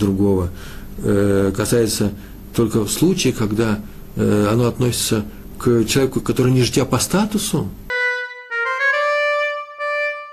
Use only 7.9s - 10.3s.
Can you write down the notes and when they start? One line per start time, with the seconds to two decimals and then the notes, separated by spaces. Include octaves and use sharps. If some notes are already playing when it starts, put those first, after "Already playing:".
Already playing: B4
8.51 A#4
8.65 C5
8.79 C#5
8.93 D5
9.79 D5